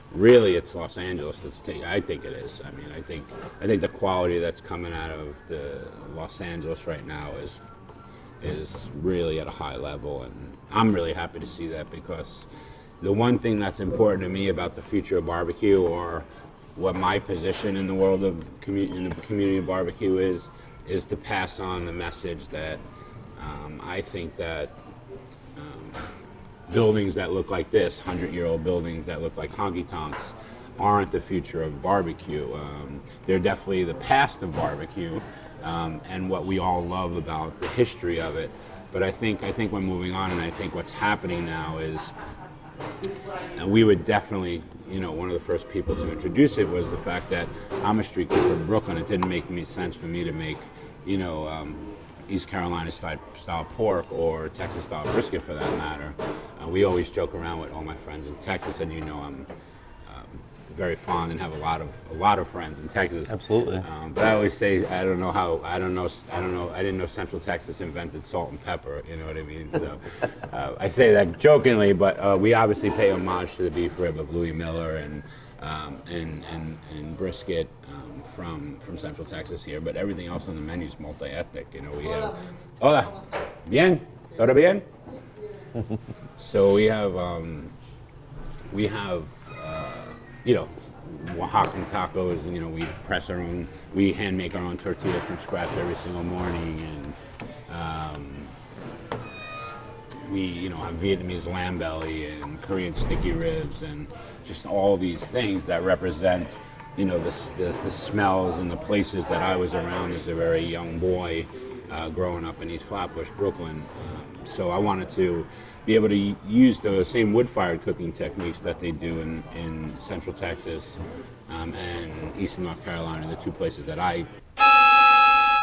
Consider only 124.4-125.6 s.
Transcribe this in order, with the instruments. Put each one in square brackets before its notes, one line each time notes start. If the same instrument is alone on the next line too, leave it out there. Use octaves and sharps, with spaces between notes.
[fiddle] G#5 E6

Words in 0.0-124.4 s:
really it's Los Angeles that's taking. I think it is. I mean, I think I think the quality that's coming out of the Los Angeles right now is is really at a high level, and I'm really happy to see that because the one thing that's important to me about the future of barbecue, or what my position in the world of in the community of barbecue is, is to pass on the message that um, I think that buildings that look like this, hundred-year-old buildings that look like honky tonks, aren't the future of barbecue. Um, they're definitely the past of barbecue, um, and what we all love about the history of it. But I think I think we're moving on, and I think what's happening now is, and we would definitely, you know, one of the first people to introduce it was the fact that I'm a street kid from Brooklyn. It didn't make me sense for me to make, you know. Um, East Carolina style, style pork or Texas style brisket for that matter. Uh, we always joke around with all my friends in Texas, and you know I'm um, very fond and have a lot of a lot of friends in Texas. Absolutely. Um, but I always say I don't know how I don't know I don't know I didn't know Central Texas invented salt and pepper. You know what I mean? So uh, I say that jokingly, but uh, we obviously pay homage to the beef rib of Louie Mueller and um, and, and and brisket um, from from Central Texas here. But everything else on the menu is multi-ethnic. You know, we have hola, bien, todo bien. so we have um, we have uh, you know Oaxacan tacos. and You know, we press our own, we hand make our own tortillas from scratch every single morning, and um, we you know have Vietnamese lamb belly and Korean sticky ribs and just all these things that represent you know the, the, the smells and the places that I was around as a very young boy uh, growing up in East Flatbush, Brooklyn. Um, so I wanted to be able to use the same wood-fired cooking techniques that they do in, in Central Texas um, and Eastern North Carolina, the two places that I